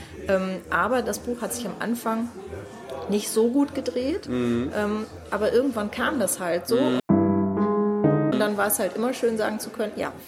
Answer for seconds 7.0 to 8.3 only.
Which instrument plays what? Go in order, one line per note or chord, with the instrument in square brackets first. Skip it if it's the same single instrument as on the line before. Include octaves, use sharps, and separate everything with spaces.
[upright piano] G2 [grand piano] E4
[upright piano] G#3
[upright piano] D3 [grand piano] D#4